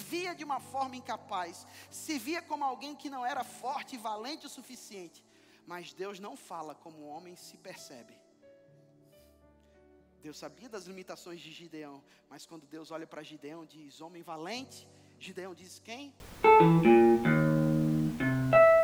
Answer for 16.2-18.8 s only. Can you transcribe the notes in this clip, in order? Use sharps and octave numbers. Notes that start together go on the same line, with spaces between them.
A4
E3
A#2
D#2
C3
E5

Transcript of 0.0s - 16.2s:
via de uma forma incapaz, se via como alguém que não era forte e valente o suficiente. Mas Deus não fala como o homem se percebe. Deus sabia das limitações de Gideão, mas quando Deus olha para Gideão, diz: Homem valente. Gideão diz: Quem?